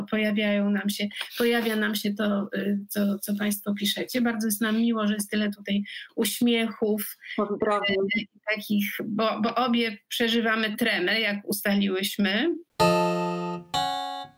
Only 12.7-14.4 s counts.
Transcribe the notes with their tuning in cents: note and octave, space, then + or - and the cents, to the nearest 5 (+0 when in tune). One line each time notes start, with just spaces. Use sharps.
F3 +5 A4 +0 D#5 +0
C#4 -10 F#5 +0